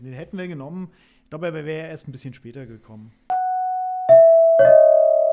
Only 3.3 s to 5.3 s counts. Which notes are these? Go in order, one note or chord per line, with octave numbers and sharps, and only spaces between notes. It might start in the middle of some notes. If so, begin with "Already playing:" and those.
Already playing: F#5
E5
C#5
D#5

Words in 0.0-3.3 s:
Den hätten wir genommen. Ich glaube, er wäre erst ein bisschen später gekommen.